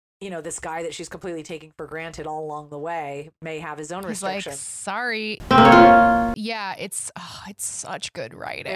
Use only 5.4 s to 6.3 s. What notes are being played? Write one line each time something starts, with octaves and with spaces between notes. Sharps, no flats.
C4
A#3
C#5
F4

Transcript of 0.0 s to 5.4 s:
you know, this guy that she's completely taking for granted all along the way may have his own He's like, restrictions. sorry.